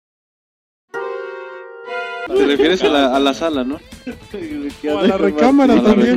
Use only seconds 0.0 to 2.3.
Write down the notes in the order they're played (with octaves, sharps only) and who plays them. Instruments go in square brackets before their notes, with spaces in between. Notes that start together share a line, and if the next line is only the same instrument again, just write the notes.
[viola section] F#4 C5 [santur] G4 A#4
[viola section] B4 F5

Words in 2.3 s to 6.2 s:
Te refieres a la, a la sala, ¿no? O a la recámara A la también.